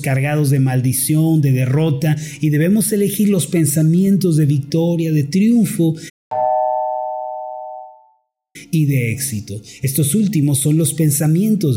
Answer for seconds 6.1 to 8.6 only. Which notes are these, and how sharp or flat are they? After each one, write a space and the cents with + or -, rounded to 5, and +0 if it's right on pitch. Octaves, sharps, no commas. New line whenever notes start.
D#5 +0 F#5 +30 A5 +0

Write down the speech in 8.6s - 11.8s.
y de éxito. Estos últimos son los pensamientos